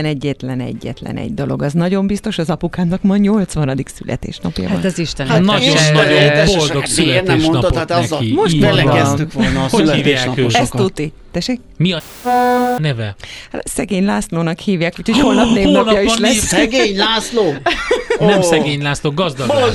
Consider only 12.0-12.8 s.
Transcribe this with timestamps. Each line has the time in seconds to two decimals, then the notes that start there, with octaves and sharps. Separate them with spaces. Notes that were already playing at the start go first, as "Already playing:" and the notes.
12.25 B3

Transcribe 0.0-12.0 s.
egyetlen, egyetlen egy dolog. Az nagyon biztos, az apukának ma 80. születésnapja van. Hát az Isten. Hát nagyon-nagyon édes- boldog mondtad, születésnapot hát azzal neki. Most belekezdtük volna a születésnaposokat. tuti. Tessék? Mi a